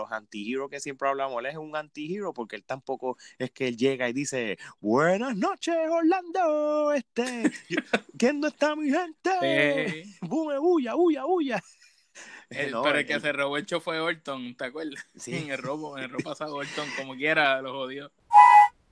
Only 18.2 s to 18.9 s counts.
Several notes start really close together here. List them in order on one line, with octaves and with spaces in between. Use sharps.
A#5 G#5 B5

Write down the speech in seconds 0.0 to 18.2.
Los anti-heroes que siempre hablamos. Él es un anti-hero porque él tampoco es que él llega y dice: Buenas noches, Orlando. Este, ¿quién no está mi gente? Bume, bulla, bulla, bulla. pero el que se robó el show fue Orton, ¿te acuerdas? Sí. En el robo, en el robo pasado Orton, como quiera, lo jodió.